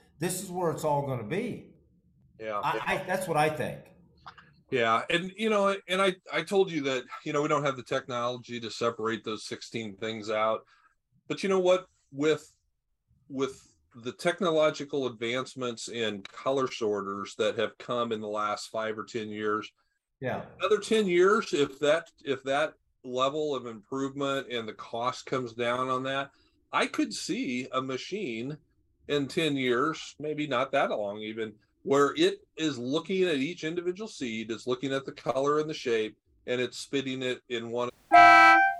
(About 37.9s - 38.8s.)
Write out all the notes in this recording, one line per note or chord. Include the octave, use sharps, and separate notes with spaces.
E4 F5 G5